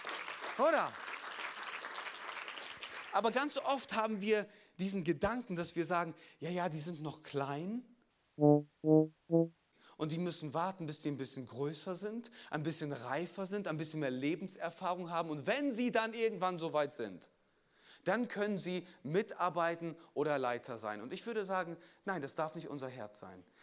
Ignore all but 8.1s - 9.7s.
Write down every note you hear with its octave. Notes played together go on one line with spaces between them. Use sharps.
D3
D#3
E3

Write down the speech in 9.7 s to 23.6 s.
und die müssen warten, bis die ein bisschen größer sind, ein bisschen reifer sind, ein bisschen mehr Lebenserfahrung haben. Und wenn sie dann irgendwann so weit sind, dann können sie mitarbeiten oder Leiter sein. Und ich würde sagen, nein, das darf nicht unser Herz sein.